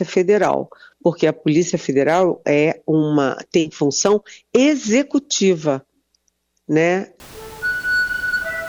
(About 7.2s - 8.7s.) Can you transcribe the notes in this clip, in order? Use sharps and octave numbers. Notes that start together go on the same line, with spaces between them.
A4
F#6
E5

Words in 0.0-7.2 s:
Federal, porque a Polícia Federal é uma tem função executiva né,